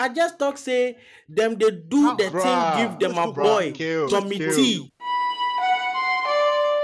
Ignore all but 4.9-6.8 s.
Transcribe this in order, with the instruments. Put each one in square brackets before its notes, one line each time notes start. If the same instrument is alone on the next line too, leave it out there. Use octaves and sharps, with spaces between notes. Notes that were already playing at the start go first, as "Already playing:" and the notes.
[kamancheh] B5
F#5
C6
D5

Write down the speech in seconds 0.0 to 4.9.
I just talk say them they do How- the Bruh, thing, give them a boy, Kill, Tommy kill, T.